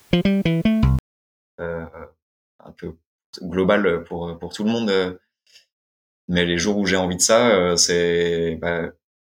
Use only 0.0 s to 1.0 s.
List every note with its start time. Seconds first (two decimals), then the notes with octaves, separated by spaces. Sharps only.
0.13 F3
0.25 G3
0.45 E3
0.65 A3
0.83 C2